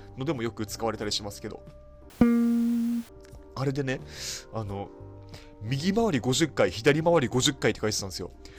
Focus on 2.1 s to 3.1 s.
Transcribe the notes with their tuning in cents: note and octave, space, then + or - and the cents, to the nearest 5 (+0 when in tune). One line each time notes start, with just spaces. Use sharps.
A#3 +10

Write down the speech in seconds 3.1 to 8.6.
あれでね、あの、右回り50回、左回り50回って書いてたんですよ。